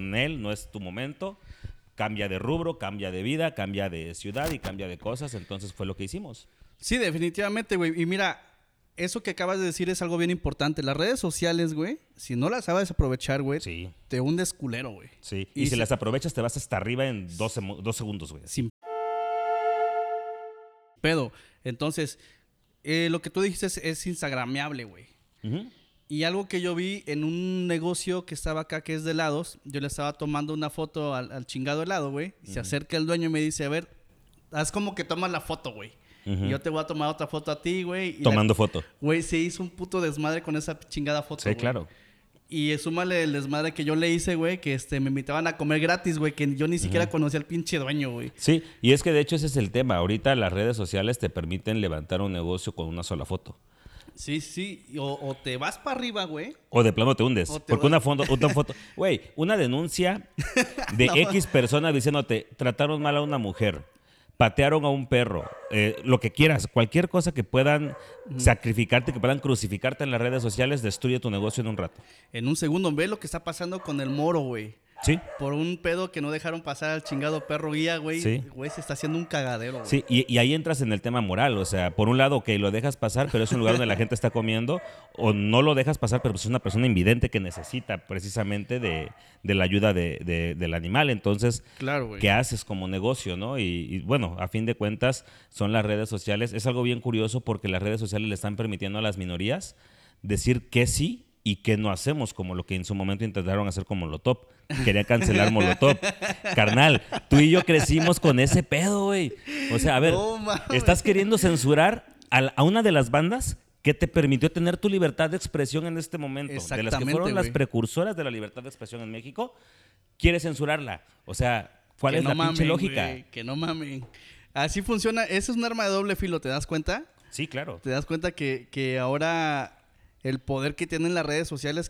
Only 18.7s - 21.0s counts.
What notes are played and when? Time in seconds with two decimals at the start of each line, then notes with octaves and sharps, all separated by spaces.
18.85 A4 F5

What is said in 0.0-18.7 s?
Nel, no es tu momento, cambia de rubro, cambia de vida, cambia de ciudad y cambia de cosas, entonces fue lo que hicimos. Sí, definitivamente, güey. Y mira, eso que acabas de decir es algo bien importante. Las redes sociales, güey, si no las sabes aprovechar, güey, sí. te hundes culero, güey. Sí, y, y si, si las aprovechas te vas hasta arriba en dos, dos segundos, güey. Sin